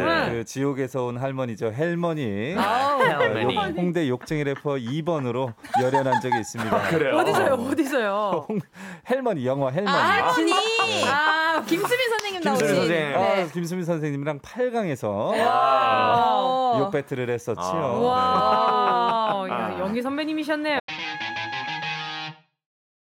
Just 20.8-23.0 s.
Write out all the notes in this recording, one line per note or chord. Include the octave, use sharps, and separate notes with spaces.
D#3
E3
D#3 G#5
A2
A2
C3
D#3
D#3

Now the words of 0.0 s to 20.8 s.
네. 그 지옥에서 온 할머니죠. 헬머니. 아, 헬머니. 홍대 욕쟁이 래퍼 2번으로 열연한 적이 있습니다. 아, 그래요? 어디서요? 어디서요? 헬머니, 영화 헬머니. 아, 할머니. 아, 김수미 선생님 나오신. 김수미 선생님. 네. 아, 김수미 선생님이랑 8강에서 욕 배틀을 했었지요. 아. 와. 네. 연기 선배님이셨네요.